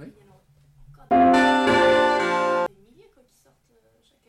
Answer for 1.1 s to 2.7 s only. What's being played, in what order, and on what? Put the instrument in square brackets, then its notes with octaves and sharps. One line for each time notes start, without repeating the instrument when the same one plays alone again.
[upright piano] C4 F4 G4
[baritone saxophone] D4
[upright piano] A#2 G4 C5 [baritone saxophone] D4
[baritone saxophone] F3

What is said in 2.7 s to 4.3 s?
des milliers quoi, qui sortent euh, chaque